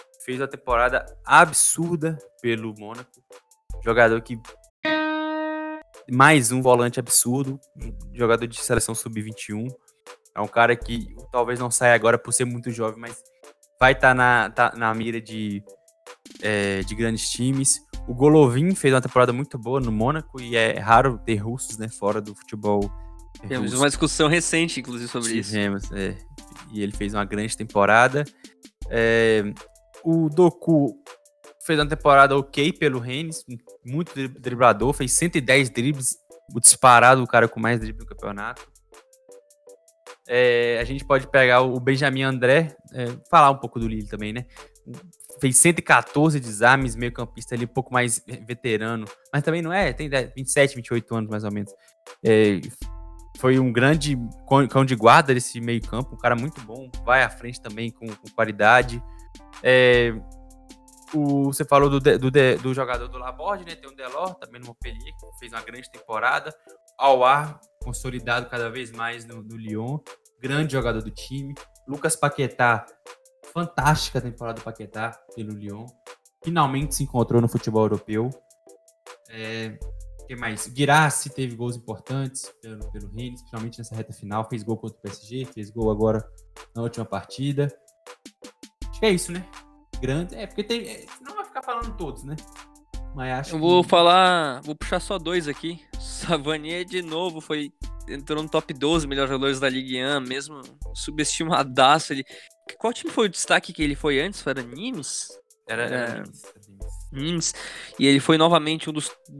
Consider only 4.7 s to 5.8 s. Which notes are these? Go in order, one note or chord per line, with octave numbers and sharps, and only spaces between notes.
D#4